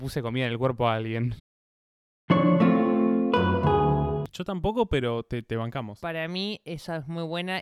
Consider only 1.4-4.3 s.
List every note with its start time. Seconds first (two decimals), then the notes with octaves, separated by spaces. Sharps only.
2.30 F3 D4 C#5
2.60 A3 C4 F4
3.34 F#2 B4
3.63 D2 G#4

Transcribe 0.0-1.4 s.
puse comida en el cuerpo a alguien.